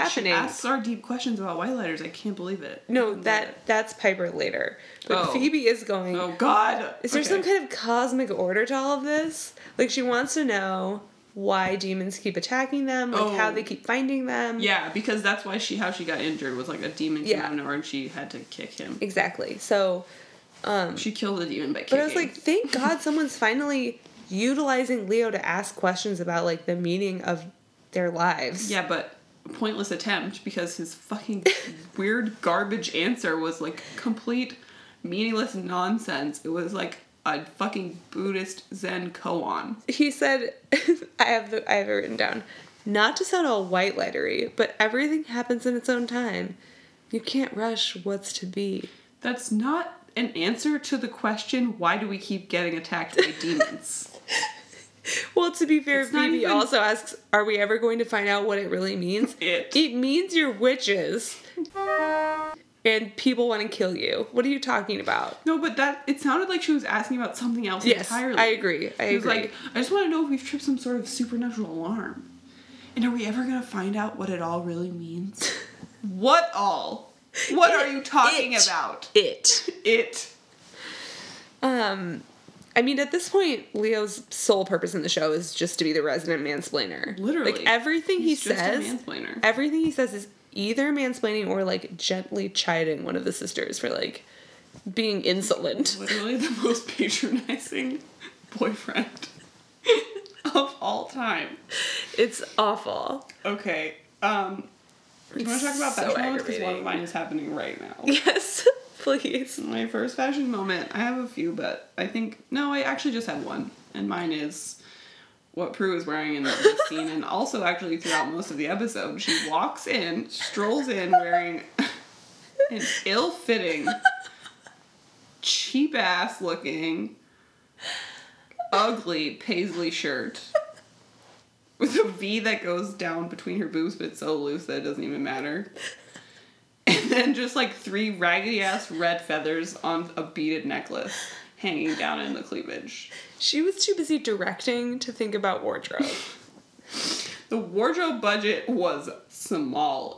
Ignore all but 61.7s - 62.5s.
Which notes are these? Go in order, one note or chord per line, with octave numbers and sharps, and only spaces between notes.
G4
D#5
D#4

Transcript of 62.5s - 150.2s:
and people want to kill you. What are you talking about? No, but that it sounded like she was asking about something else Yes, entirely. I agree. I She was agree. like, I just want to know if we've tripped some sort of supernatural alarm. And are we ever gonna find out what it all really means? what all? What are you talking It. about? It. It. Um, I mean, at this point, Leo's sole purpose in the show is just to be the resident mansplainer. Literally. like everything He's he just a says, mansplainer. everything he says is either mansplaining or like gently chiding one of the sisters for like being insolent. Literally the most patronizing boyfriend of all time. It's awful. Okay. Um. Do you want to talk about so fashion moments? Because one of mine is happening right now. Yes, please. My first fashion moment, I have a few, but I think no, I actually just had one, and mine is what Prue is wearing in this scene, and also actually throughout most of the episode. She walks in, strolls in wearing an ill-fitting, cheap ass looking, ugly paisley shirt. With a V that goes down between her boobs, but it's so loose that it doesn't even matter. And then just like three raggedy ass red feathers on a beaded necklace hanging down in the cleavage. She was too busy directing to think about wardrobe. The wardrobe budget was small